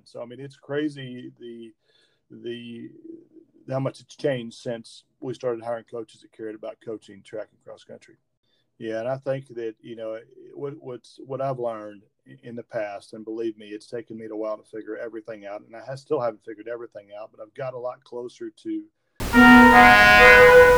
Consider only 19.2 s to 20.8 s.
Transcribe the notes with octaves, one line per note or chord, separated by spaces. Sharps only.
B3 A#4
G#3 F#5
B4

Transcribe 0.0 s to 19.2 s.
So, I mean, it's crazy. The, the, how much it's changed since we started hiring coaches that cared about coaching track and cross country. Yeah, and I think that you know what what's what I've learned in the past, and believe me, it's taken me a while to figure everything out, and I still haven't figured everything out, but I've got a lot closer to